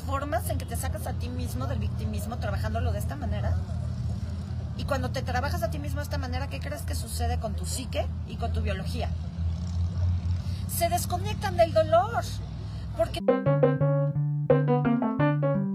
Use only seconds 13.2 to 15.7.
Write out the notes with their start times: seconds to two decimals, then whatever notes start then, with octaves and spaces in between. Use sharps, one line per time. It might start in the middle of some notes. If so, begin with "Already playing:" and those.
Already playing: G3
13.28 C4
13.46 D3 C#4
13.63 C4
13.81 D3 C#4
14.15 D3
14.50 D3 C4
14.68 B3
14.85 A#3 C4
15.02 A3
15.19 D3 D4
15.43 C#4
15.55 G3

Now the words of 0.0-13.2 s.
formas en que te sacas a ti mismo del victimismo trabajándolo de esta manera? Y cuando te trabajas a ti mismo de esta manera, ¿qué crees que sucede con tu psique y con tu biología? Se desconectan del dolor. Porque